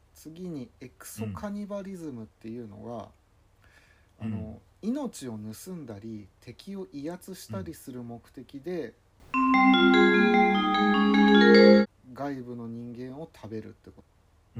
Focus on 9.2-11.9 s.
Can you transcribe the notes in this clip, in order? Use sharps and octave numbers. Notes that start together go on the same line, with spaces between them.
C4
G3
F4
G3 G#4
A#3
G3
D#4
G#3 G#4
C#4
G#3 G#4
G#4
F4
A#4
G#3 C5